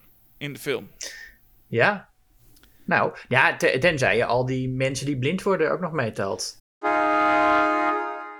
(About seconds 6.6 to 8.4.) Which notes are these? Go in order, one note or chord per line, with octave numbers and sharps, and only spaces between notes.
D#4 F4 G#4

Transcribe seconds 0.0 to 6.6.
in de film. Ja. Nou, ja, te- tenzij je al die mensen die blind worden ook nog meetelt.